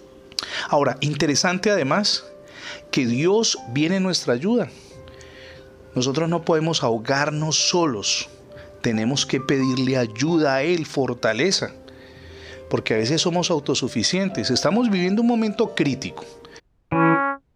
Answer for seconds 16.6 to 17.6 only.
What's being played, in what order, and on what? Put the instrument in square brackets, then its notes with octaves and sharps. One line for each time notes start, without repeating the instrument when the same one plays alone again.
[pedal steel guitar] E3 [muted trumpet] C#4